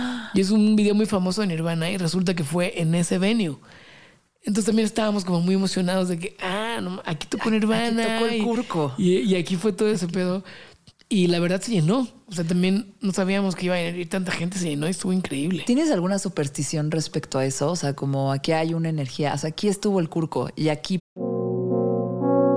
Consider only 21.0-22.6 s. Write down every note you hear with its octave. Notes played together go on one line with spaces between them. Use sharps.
B2 F#3 A#3 C4
A#3 C4
B3 C#4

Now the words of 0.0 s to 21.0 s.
Y es un video muy famoso de Nirvana y resulta que fue en ese venue. Entonces también estábamos como muy emocionados de que, ah, no, aquí tocó Nirvana. Aquí tocó el curco. Y, y, aquí fue todo ese pedo. Y la verdad se llenó. O sea, también no sabíamos que iba a ir tanta gente, se llenó y estuvo increíble. ¿Tienes alguna superstición respecto a eso? O sea, como aquí hay una energía, o sea, aquí estuvo el curco y aquí